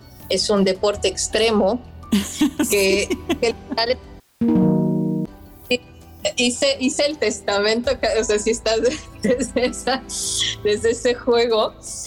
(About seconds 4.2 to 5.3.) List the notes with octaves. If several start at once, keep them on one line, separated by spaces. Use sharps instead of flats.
A#3
D#4
F#3
D#3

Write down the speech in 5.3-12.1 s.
hice, hice el testamento, o sea, si estás desde, desde ese juego.